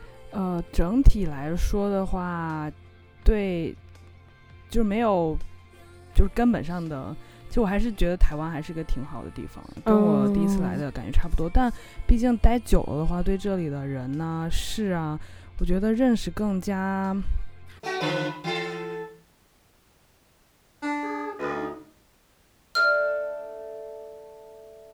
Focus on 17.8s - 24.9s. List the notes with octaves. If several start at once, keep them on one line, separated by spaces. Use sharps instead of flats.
A3 F#4
D3 F3 B4
E3 A4
D4
G#4
D2 B4 D#5
D#4
A3 D4 A4 F6